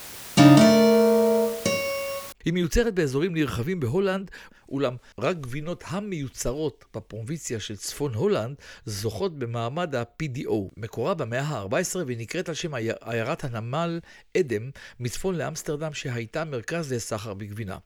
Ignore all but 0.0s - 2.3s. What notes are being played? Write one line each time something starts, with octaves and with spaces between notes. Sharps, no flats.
C#3 D4 D#4
A3 A#4 D5
C#5